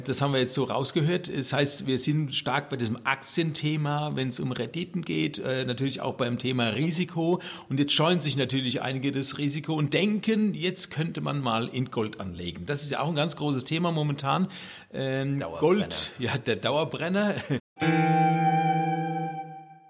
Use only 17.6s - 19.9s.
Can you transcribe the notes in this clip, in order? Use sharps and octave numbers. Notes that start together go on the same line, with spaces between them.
D#3 E3 G5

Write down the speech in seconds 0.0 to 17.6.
Das haben wir jetzt so rausgehört. Das heißt, wir sind stark bei diesem Aktienthema, wenn es um Renditen geht, äh, natürlich auch beim Thema Risiko. Und jetzt scheuen sich natürlich einige das Risiko und denken, jetzt könnte man mal in Gold anlegen. Das ist ja auch ein ganz großes Thema momentan. Ähm, Gold, ja, der Dauerbrenner,